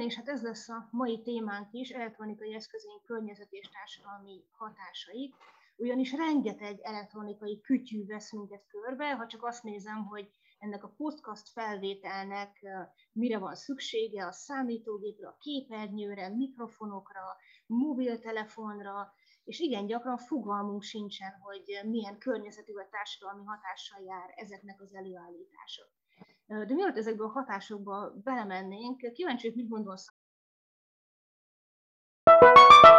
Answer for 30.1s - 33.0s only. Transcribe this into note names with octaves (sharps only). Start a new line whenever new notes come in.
E5
B4
C#6
D6
E5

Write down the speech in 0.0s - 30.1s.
és hát ez lesz a mai témánk is, elektronikai eszközeink környezeti és társadalmi hatásai ugyanis rengeteg elektronikai kütyű vesz minket körbe, ha csak azt nézem, hogy ennek a podcast felvételnek mire van szüksége, a számítógépre, a képernyőre, mikrofonokra, mobiltelefonra, és igen, gyakran fogalmunk sincsen, hogy milyen környezeti vagy társadalmi hatással jár ezeknek az előállítása. De mielőtt ezekből a hatásokba belemennénk, kíváncsi, hogy mit gondolsz